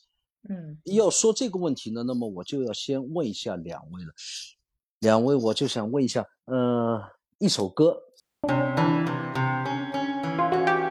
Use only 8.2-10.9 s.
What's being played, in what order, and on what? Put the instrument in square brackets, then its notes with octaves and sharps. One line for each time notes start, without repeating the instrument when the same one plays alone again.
[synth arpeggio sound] D4
[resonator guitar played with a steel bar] C3 [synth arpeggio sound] C#4
[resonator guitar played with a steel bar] E3 [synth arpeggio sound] D4
[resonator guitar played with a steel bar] C3
C3
C#4
C#4
E3
[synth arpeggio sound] F4
[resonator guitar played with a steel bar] C#4 [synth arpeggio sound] F#4
[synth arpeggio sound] G4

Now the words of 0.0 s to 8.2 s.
嗯要说这个问题呢，那么我就要先问一下两位了。两位，我就想问一下，呃，一首歌，